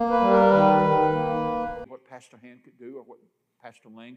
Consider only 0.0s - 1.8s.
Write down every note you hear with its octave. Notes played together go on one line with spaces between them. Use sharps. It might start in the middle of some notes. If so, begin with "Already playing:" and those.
Already playing: A#3
B4
G3
A#4
D#3 B4
D#3
A#3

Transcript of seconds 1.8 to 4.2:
what Pastor Hand could do or what Pastor Lane